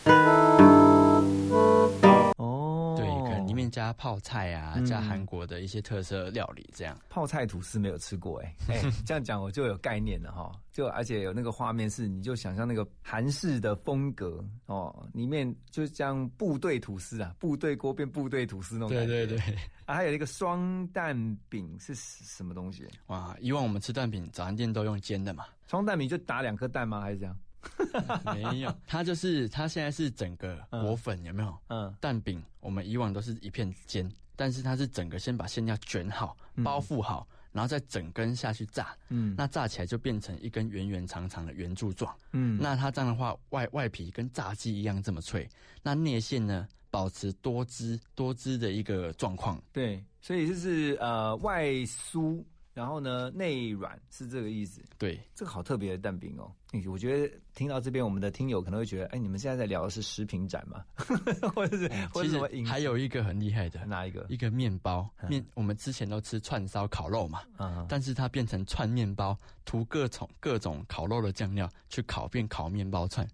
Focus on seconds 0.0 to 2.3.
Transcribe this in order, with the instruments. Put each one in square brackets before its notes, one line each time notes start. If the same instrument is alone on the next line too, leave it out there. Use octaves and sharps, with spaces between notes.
[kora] D#3 B4
[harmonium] D#4 E4 A4
[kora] G2
[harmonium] A3 B4
[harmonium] B2 D#3 [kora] G3 A#3 D#5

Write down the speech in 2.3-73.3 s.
哦，对，可能里面加泡菜啊，嗯加韩国的一些特色料理这样。泡菜吐司没有吃过哎、 哎、这样讲我就有概念了哈，就而且有那个画面是，你就想象那个韩式的风格哦，里面就像部队吐司啊，部队锅变部队吐司那种感觉。对对对， 啊，还有一个双蛋饼是什么东西？哇！以往我们吃蛋饼，早餐店都用煎的嘛，双蛋饼就打两颗蛋吗？还是这样？没有，它就是它现在是整个果粉有没有？嗯蛋饼我们以往都是一片煎，但是它是整个先把馅料卷好、包覆好，然后再整根下去炸。嗯那炸起来就变成一根圆圆长长的圆柱状。嗯那它这样的话，外外皮跟炸鸡一样这么脆，那内馅呢保持多汁多汁的一个状况。对，所以就是呃外酥，然后呢内软是这个意思。对，这个好特别的蛋饼哦！诶我觉得听到这边，我们的听友可能会觉得，哎，你们现在在聊的是食品展吗？或者是或者其实什么饮？还有一个很厉害的，哪一个？一个面包面，我们之前都吃串烧烤肉嘛，嗯但是它变成串面包，涂各种各种烤肉的酱料去烤，变烤面包串。